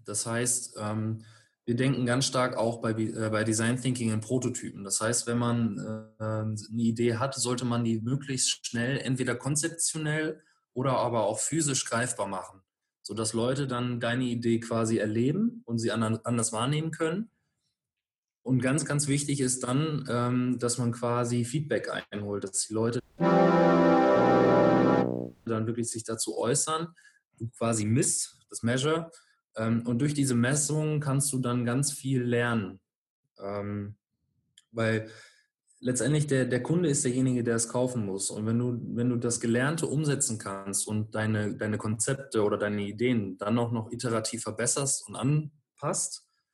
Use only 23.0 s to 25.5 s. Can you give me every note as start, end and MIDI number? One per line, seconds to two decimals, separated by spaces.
23.20 25.01 52
23.20 23.95 53
23.20 25.01 55
23.20 25.01 60
24.15 25.24 35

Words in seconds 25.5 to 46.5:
dann wirklich sich dazu äußern. Du quasi misst das Measure. Ähm, und durch diese Messung kannst du dann ganz viel lernen. Ähm, weil letztendlich der, der Kunde ist derjenige, der es kaufen muss. Und wenn du, wenn du das Gelernte umsetzen kannst und deine, deine Konzepte oder deine Ideen dann auch noch iterativ verbesserst und anpasst,